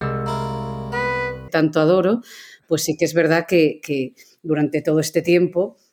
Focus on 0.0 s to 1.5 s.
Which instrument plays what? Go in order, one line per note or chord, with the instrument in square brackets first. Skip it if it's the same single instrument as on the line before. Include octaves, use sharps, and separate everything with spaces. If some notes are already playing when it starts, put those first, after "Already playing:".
[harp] C2 E6 [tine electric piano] G#3
[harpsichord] A#3 E4 F4
[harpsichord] B3 [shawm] B4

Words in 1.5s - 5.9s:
tanto adoro, pues sí que es verdad que, que durante todo este tiempo